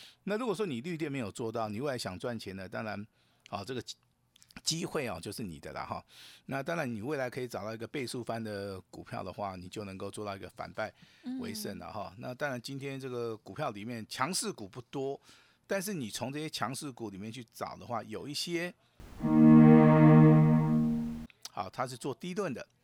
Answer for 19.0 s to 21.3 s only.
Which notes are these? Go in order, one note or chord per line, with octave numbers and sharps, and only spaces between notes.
D#3 A#3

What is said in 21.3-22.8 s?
啊，它是做低顿的